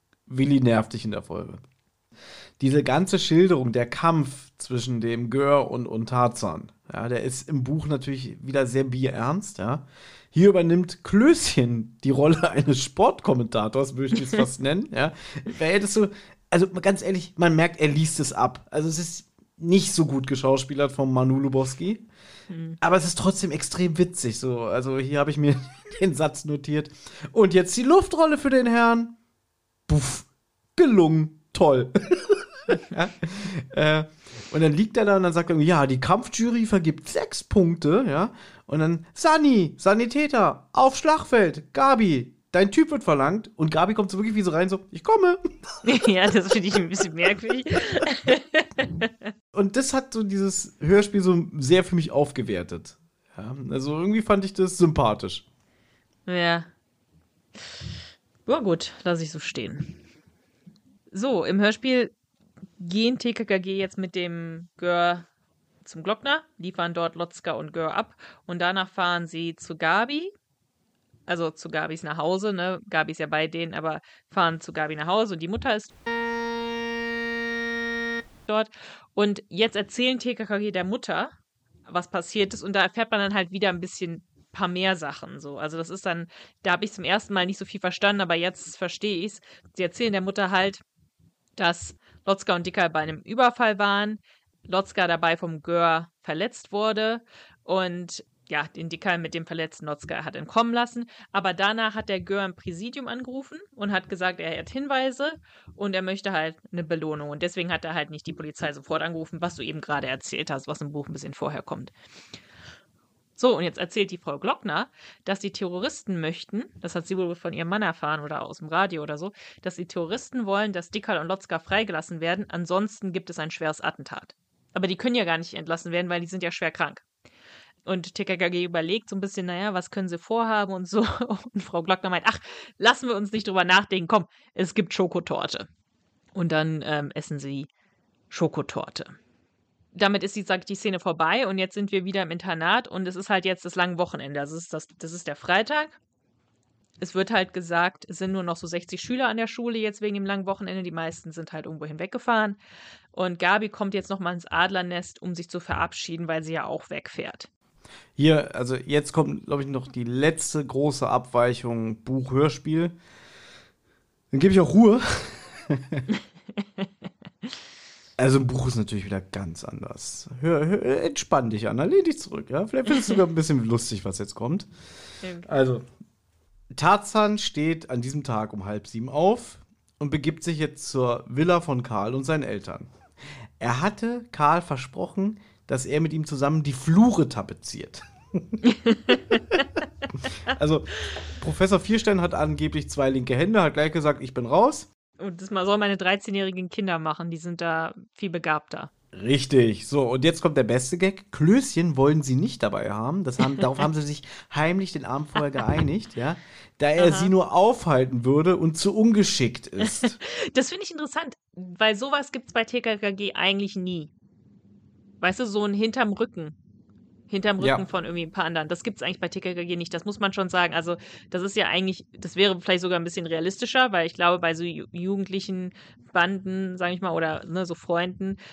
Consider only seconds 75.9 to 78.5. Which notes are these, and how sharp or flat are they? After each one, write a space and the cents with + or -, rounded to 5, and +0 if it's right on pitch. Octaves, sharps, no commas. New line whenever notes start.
A#3 +0 A#4 +0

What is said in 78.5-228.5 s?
dort. Und jetzt erzählen TKKG der Mutter, was passiert ist, und da erfährt man dann halt wieder ein bisschen paar mehr Sachen so. Also das ist dann, da habe ich zum ersten Mal nicht so viel verstanden, aber jetzt verstehe ich's. Sie erzählen der Mutter halt, dass Lotzka und Dicker bei einem Überfall waren, Lotzka dabei vom Gör verletzt wurde und ja, den Dicker mit dem verletzten Notzka hat entkommen lassen. Aber danach hat der Gör im Präsidium angerufen und hat gesagt, er hat Hinweise und er möchte halt eine Belohnung. Und deswegen hat er halt nicht die Polizei sofort angerufen, was du eben gerade erzählt hast, was im Buch ein bisschen vorher kommt. So, und jetzt erzählt die Frau Glockner, dass die Terroristen möchten, das hat sie wohl von ihrem Mann erfahren oder aus dem Radio oder so, dass die Terroristen wollen, dass Dickerl und Lotzka freigelassen werden, ansonsten gibt es ein schweres Attentat. Aber die können ja gar nicht entlassen werden, weil die sind ja schwer krank. Und TKKG überlegt so ein bisschen, naja, was können sie vorhaben und so. Und Frau Glockner meint, ach, lassen wir uns nicht drüber nachdenken, komm, es gibt Schokotorte. Und dann ähm, essen sie Schokotorte. Damit ist die, sagt die Szene vorbei und jetzt sind wir wieder im Internat und es ist halt jetzt das lange Wochenende. Das ist, das, das ist der Freitag. Es wird halt gesagt, es sind nur noch so 60 Schüler an der Schule jetzt wegen dem langen Wochenende. Die meisten sind halt irgendwo hinweggefahren. Und Gabi kommt jetzt nochmal ins Adlernest, um sich zu verabschieden, weil sie ja auch wegfährt. Hier, also jetzt kommt, glaube ich, noch die letzte große Abweichung Buch-Hörspiel. Dann gebe ich auch Ruhe. also ein Buch ist natürlich wieder ganz anders. Hör, hör, entspann dich an, lehn dich zurück, ja. Vielleicht findest du sogar ein bisschen lustig, was jetzt kommt. Also, Tarzan steht an diesem Tag um halb sieben auf und begibt sich jetzt zur Villa von Karl und seinen Eltern. Er hatte Karl versprochen, dass er mit ihm zusammen die Flure tapeziert. also, Professor Vierstein hat angeblich zwei linke Hände, hat gleich gesagt, ich bin raus. Und das soll meine 13-jährigen Kinder machen, die sind da viel begabter. Richtig. So, und jetzt kommt der beste Gag. Klößchen wollen sie nicht dabei haben. Das haben darauf haben sie sich heimlich den Abend vorher geeinigt, ja. Da er Aha. sie nur aufhalten würde und zu ungeschickt ist. das finde ich interessant, weil sowas gibt es bei TKKG eigentlich nie. Weißt du, so ein hinterm Rücken hinterm Rücken ja. von irgendwie ein paar anderen. Das gibt es eigentlich bei TKKG nicht, das muss man schon sagen. Also das ist ja eigentlich, das wäre vielleicht sogar ein bisschen realistischer, weil ich glaube, bei so jugendlichen Banden, sage ich mal, oder ne, so Freunden,